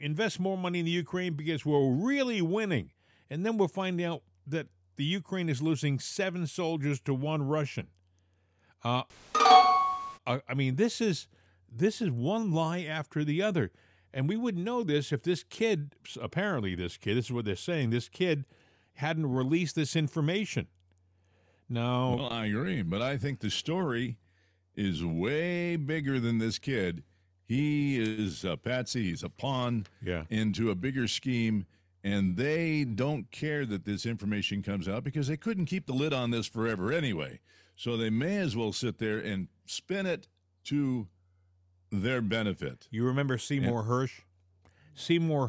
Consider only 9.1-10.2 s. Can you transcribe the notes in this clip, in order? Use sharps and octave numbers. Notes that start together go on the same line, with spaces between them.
D#6
D6
F#5
C#6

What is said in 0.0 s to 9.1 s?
invest more money in the Ukraine because we're really winning. And then we're finding out that the Ukraine is losing seven soldiers to one Russian. Uh,